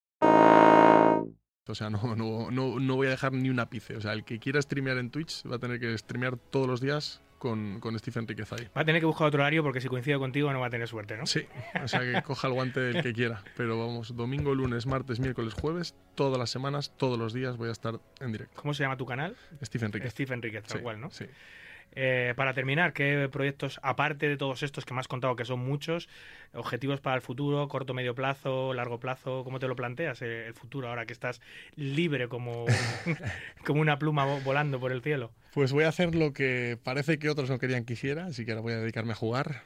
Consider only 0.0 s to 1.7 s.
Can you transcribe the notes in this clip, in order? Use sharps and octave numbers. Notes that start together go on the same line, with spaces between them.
A1 D#4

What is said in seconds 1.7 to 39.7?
O sea, no, no, no, no voy a dejar ni un ápice. O sea, el que quiera streamear en Twitch va a tener que streamear todos los días con, con Steve Enriquez ahí. Va a tener que buscar otro horario porque si coincido contigo no va a tener suerte, ¿no? Sí, o sea que coja el guante el que quiera. Pero vamos, domingo, lunes, martes, miércoles, jueves, todas las semanas, todos los días voy a estar en directo. ¿Cómo se llama tu canal? Steve Enriquez. Steve Enriquez, tal Sí, cual, ¿no? Sí. Eh, para terminar, ¿qué proyectos, aparte de todos estos que me has contado, que son muchos, objetivos para el futuro, corto, medio plazo, largo plazo? ¿Cómo te lo planteas eh, el futuro ahora que estás libre como, como una pluma vo- volando por el cielo? Pues voy a hacer lo que parece que otros no querían que hiciera, así que ahora voy a dedicarme a jugar.